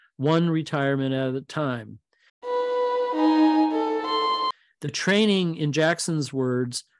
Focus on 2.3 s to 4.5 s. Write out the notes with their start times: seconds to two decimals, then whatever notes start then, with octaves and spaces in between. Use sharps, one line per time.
2.45 B4
3.16 D#4 G#5
3.72 A4
4.06 C6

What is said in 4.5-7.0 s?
The training, in Jackson's words,